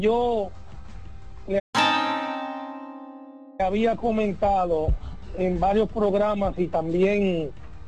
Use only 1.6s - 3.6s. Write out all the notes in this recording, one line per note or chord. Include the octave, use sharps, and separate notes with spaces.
C4 C#4 D#4 G5 A5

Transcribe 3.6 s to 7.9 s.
había comentado en varios programas y también